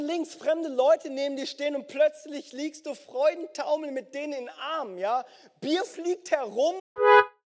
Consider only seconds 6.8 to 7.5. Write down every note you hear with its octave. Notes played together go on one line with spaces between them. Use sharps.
G#4 B4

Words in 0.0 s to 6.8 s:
links fremde Leute neben dir stehen und plötzlich liegst du freudentaumel mit denen in den Armen, ja? Bier fliegt herum